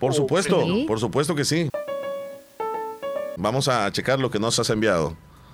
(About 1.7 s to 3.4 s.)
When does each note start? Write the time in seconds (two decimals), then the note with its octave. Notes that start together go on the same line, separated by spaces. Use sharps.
1.74 D5
1.88 C#5
2.03 C#5
2.60 A4
2.74 A4
3.03 C#5
3.16 D5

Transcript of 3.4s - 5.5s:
Vamos a checar lo que nos has enviado.